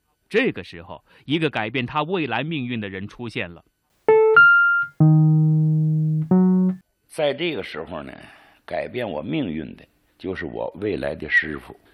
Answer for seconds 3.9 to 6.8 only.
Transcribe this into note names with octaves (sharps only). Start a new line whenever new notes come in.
A4
F6
D#3
F#3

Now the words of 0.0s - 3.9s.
这个时候，一个改变他未来命运的人出现了。